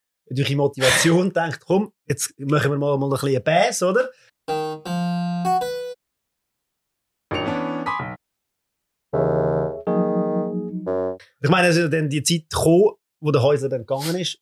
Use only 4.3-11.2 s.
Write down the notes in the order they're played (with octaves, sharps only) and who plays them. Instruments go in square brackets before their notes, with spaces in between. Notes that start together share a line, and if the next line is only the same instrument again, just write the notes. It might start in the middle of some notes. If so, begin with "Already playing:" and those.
[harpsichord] D#3
F3
F#4
B4
[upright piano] A1 D#3 F#3 D4 C#7 F7
E3 B3 C#4 D4
G#5 B5 C6 D6 D#6 B6
B1
[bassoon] D#2 [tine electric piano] C#3 E3 [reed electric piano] G#4 C#5 E5
[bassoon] D#3 [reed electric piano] F3 F#3 D#4 [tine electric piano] A#3 G#4
[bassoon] F#2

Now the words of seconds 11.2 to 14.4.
Ich meine, es ist ja dann die Zeit gekommen, wo der Häuser dann gegangen ist.